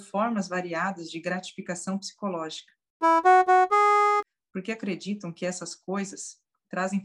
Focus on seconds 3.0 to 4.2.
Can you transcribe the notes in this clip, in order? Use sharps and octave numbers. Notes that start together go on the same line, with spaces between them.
E4
F#4
F#4
G#4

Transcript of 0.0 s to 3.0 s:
formas variadas de gratificação psicológica,